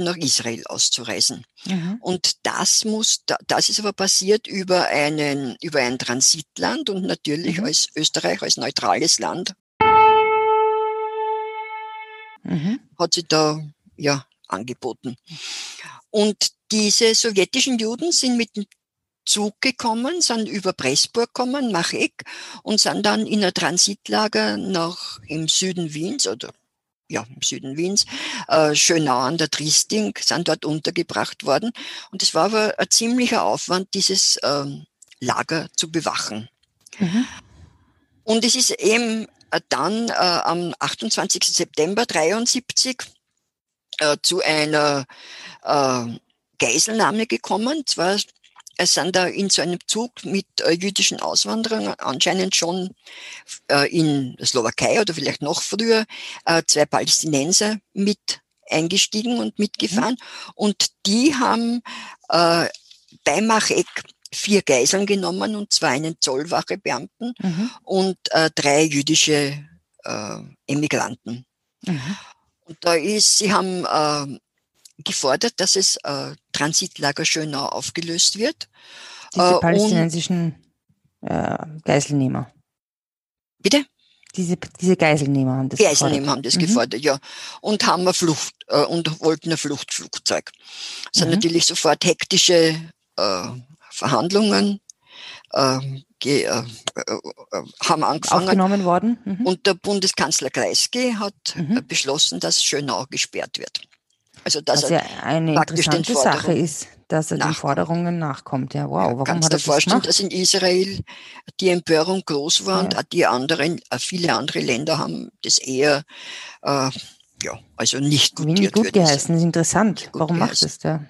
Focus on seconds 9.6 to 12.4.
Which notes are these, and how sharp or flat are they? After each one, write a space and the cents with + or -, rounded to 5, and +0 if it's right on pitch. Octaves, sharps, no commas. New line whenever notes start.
A4 -15